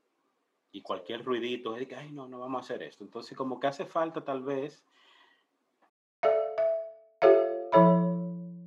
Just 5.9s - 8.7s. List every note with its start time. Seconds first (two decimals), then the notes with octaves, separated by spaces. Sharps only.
6.23 A4 D5 E5 F5
6.58 E5
7.22 F4 G4 A4 C#5 E5 F5
7.72 F3 E4 A4 C#5 E5 B5